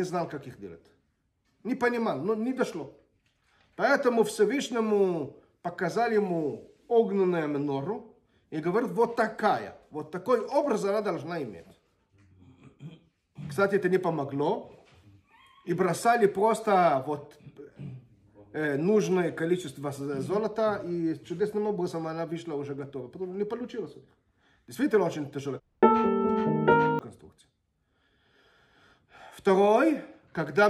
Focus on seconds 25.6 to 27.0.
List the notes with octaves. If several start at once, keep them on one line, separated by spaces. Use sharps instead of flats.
A#3 A4
G3
A3
D#3
C4 A#4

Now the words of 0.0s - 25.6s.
знал, как их делать. Не понимал, но не дошло. Поэтому Всевышнему показали ему огненную менору и говорят, вот такая, вот такой образ она должна иметь. Кстати, это не помогло. И бросали просто вот э, нужное количество золота, и чудесным образом она вышла уже готова. Потом не получилось. Действительно очень тяжелая